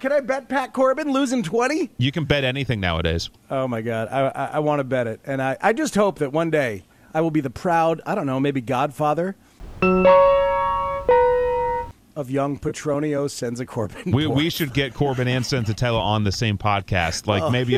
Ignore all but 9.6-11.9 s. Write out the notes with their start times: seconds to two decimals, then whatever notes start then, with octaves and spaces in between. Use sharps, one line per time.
9.82 F#3 E6 E7
10.05 C#5 A#5 C#6
11.09 B4 A#5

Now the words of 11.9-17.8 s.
of young Petronio Senza Corbin. We, we should get Corbin and Senzatela on the same podcast, like Oh, maybe yeah.